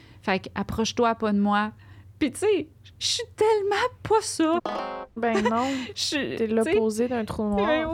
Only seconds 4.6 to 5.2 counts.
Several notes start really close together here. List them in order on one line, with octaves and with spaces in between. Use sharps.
G#3 B3 D#3 F#3 C4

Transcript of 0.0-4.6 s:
Fait que, approche-toi pas de moi. Puis, tu sais, je suis tellement pas ça.